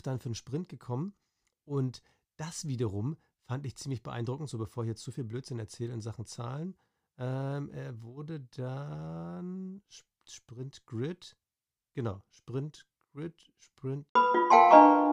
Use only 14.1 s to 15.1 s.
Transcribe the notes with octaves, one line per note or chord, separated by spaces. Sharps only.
B4 B5 D#6
F4
A#4 F5 G5 A5 C6
D4 B4 D#5 G#5 A#5 C#6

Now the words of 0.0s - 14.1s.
dann für den Sprint gekommen. Und das wiederum fand ich ziemlich beeindruckend, so bevor ich jetzt zu viel Blödsinn erzähle in Sachen Zahlen. Ähm, er wurde dann Sprint Grid, genau, Sprint Grid, Sprint